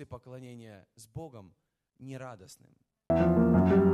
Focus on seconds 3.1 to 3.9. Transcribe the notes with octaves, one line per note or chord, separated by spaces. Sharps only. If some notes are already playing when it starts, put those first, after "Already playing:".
Already playing: E2 E5
F3
A#3
F#2
G3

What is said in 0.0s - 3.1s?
поклонения с Богом нерадостным.